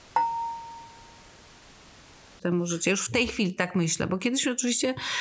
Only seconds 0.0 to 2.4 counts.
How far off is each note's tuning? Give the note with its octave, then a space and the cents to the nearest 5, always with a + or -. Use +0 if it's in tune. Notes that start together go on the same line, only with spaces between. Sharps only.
A#5 -15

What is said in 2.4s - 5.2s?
temu życie. Już w tej chwili tak myślę, bo kiedyś oczywiście